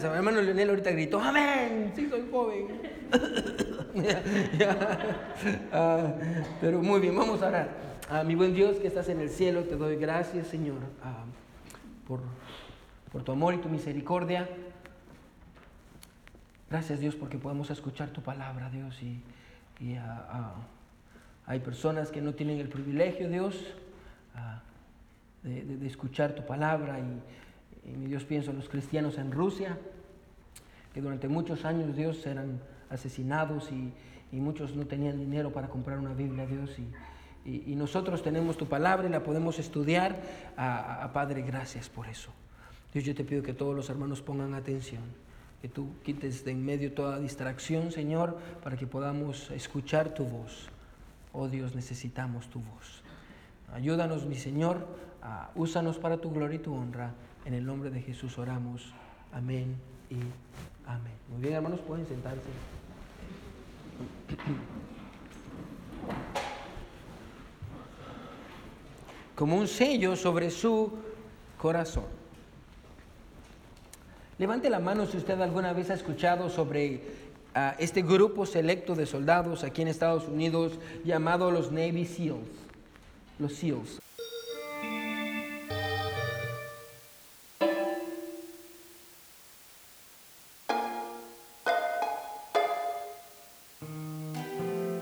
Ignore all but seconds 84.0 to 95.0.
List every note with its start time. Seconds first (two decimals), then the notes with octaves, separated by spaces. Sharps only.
84.19 A#4
84.53 D4
84.83 A3
85.70 G2 A4 D#5 G5
86.17 B2 A#4 D5
87.61 E4 F4 D5 G5 G#5
90.69 A#3 F4 G#5
91.66 B4 D#5 F5
92.02 G#5
92.55 G#4 D5 F5
93.82 D#3
94.34 B3 G4 B4
94.59 F3 A3 F4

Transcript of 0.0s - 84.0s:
Hermano Leonel ahorita gritó, amén. Sí, soy joven. Ah, pero muy bien, vamos a orar. a mi buen Dios que estás en el cielo, te doy gracias, Señor, ah, por, por tu amor y tu misericordia. Gracias, Dios, porque podemos escuchar tu palabra, Dios. Y, y hay personas que no tienen el privilegio, Dios de, escuchar tu palabra y, mi Dios pienso en los cristianos en Rusia, que durante muchos años Dios eran asesinados y, muchos no tenían dinero para comprar una Biblia, Dios, y, nosotros tenemos tu palabra y la podemos estudiar. A, Padre, gracias por eso. Dios, yo te pido que todos los hermanos pongan atención, que tú quites de en medio toda distracción, Señor, para que podamos escuchar tu voz. Oh Dios, necesitamos tu voz. Ayúdanos, mi Señor, úsanos para tu gloria y tu honra. En el nombre de Jesús oramos. Amén y amén. Muy bien, hermanos, pueden sentarse. Como un sello sobre su corazón. Levante la mano si usted alguna vez ha escuchado sobre ah, este grupo selecto de soldados aquí en Estados Unidos llamado los Navy SEALs. Los SEALs.